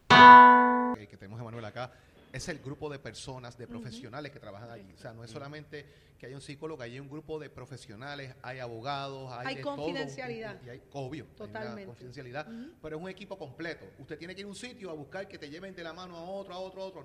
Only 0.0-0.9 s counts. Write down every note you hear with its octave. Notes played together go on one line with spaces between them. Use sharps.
A3 B3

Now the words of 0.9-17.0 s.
Que, que tenemos a Manuel acá. Es el grupo de personas, de profesionales que trabajan allí. O sea, no es solamente que hay un psicólogo, hay un grupo de profesionales, hay abogados, hay, Hay de todo, confidencialidad. y hay, obvio, hay Totalmente. confidencialidad, pero es un equipo completo. Usted tiene que ir a un sitio a buscar que te lleven de la mano a otro, a otro, a otro.